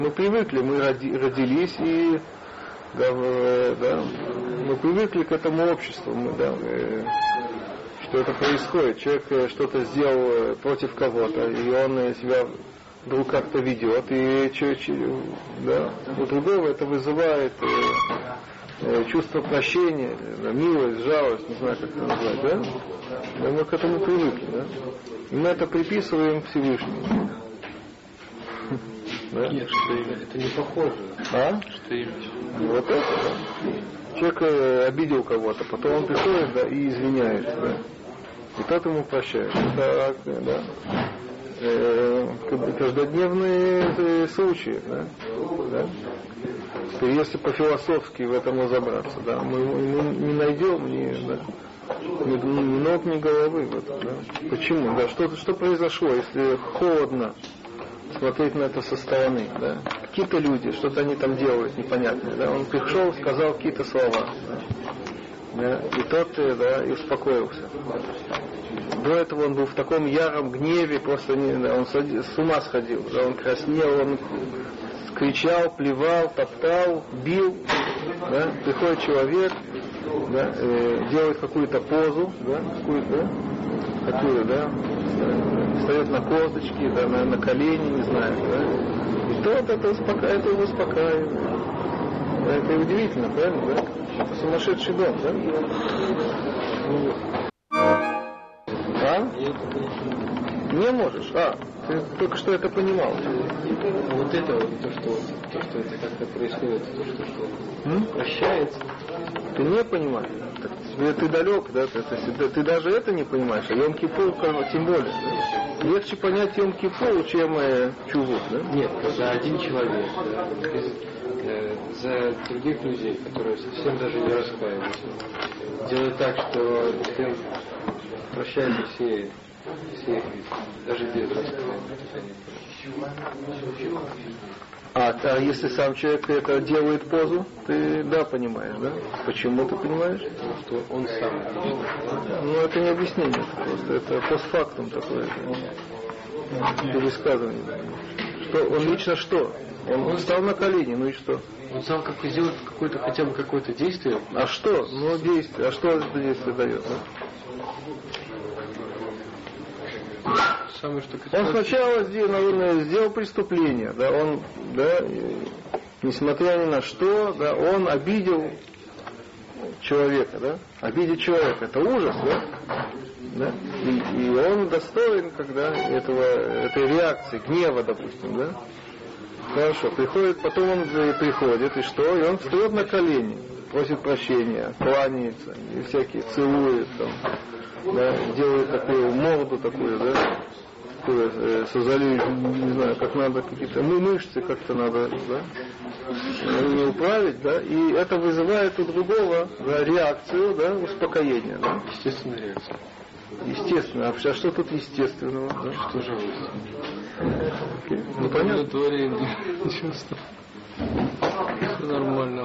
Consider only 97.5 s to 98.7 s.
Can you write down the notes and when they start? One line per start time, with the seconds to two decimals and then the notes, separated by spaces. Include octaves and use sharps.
97.73 G2 F3 A#3 D#4 D6
98.01 G#5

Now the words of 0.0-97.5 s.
мы привыкли, мы роди- родились и да, да, мы привыкли к этому обществу, мы, да, э, что это происходит. Человек э, что-то сделал э, против кого-то, и он э, себя вдруг как-то ведет, и да, у другого это вызывает э, э, чувство прощения, милость, жалость, не знаю, как это назвать, да? Да, мы к этому привыкли, да? И мы это приписываем Всевышнему. Да? Нет, что именно? Это не похоже. А? Что именно? Вот это, да. Человек э, обидел кого-то, потом он приходит, да, и извиняется, да. И тот ему прощает. Э, да, э, каждодневные э, случаи, да. да. Теперь, если по-философски в этом разобраться, да, мы, мы не найдем ни, да, ни, ни ног, ни головы в этом, да. Почему? Да, что, что произошло, если холодно смотреть на это со стороны, да. Какие-то люди, что-то они там делают непонятное, да. Он пришел, сказал какие-то слова, да. Да, и тот, э, да, и успокоился. До этого он был в таком яром гневе, просто не, да, он с ума сходил, да, он краснел, он кричал, плевал, топтал, бил, да, приходит человек, да, э, делает какую-то позу, да, какую-то, да, какую, да, встает на косточки, да, на, на колени, не знаю, да, и тот это, успока... это успокаивает. Да, это удивительно, правильно, да? Сумасшедший дом, да? Ну,